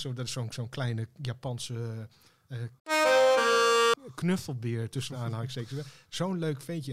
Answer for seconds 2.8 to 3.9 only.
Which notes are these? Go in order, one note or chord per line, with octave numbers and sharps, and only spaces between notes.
D#4
C4
A#3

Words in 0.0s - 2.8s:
Zo, dat is zo'n zo'n kleine Japanse eh,